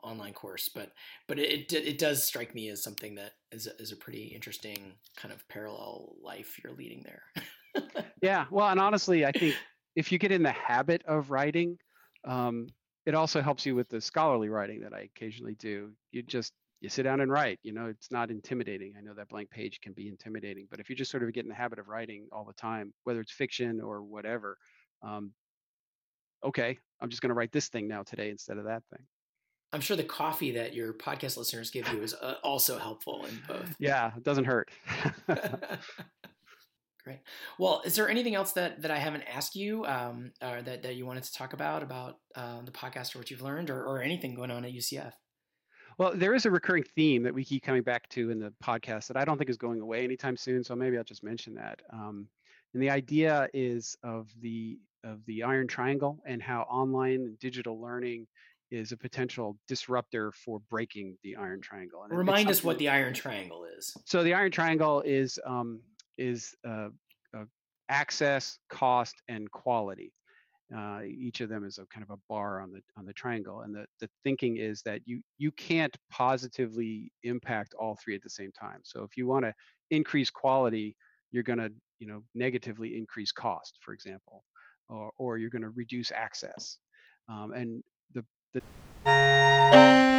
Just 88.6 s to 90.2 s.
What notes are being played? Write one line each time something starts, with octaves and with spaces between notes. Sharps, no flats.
C#3 A#5
C4 D5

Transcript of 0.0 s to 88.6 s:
online course, but but it, it, it does strike me as something that is a, is a pretty interesting kind of parallel life you're leading there. yeah, well, and honestly, I think if you get in the habit of writing, um, it also helps you with the scholarly writing that I occasionally do. You just you sit down and write. You know, it's not intimidating. I know that blank page can be intimidating, but if you just sort of get in the habit of writing all the time, whether it's fiction or whatever, um, okay, I'm just going to write this thing now today instead of that thing. I'm sure the coffee that your podcast listeners give you is uh, also helpful in both. Yeah, it doesn't hurt. Great. Well, is there anything else that, that I haven't asked you um, or that, that you wanted to talk about about uh, the podcast or what you've learned or, or anything going on at UCF? Well, there is a recurring theme that we keep coming back to in the podcast that I don't think is going away anytime soon. So maybe I'll just mention that. Um, and the idea is of the of the iron triangle and how online and digital learning is a potential disruptor for breaking the iron triangle. And Remind us what the iron triangle is. So the iron triangle is um, is uh, uh, access, cost, and quality. Uh, each of them is a kind of a bar on the on the triangle, and the the thinking is that you you can't positively impact all three at the same time. So if you want to increase quality, you're going to you know negatively increase cost, for example or, or you're going to reduce access. Um, and the, the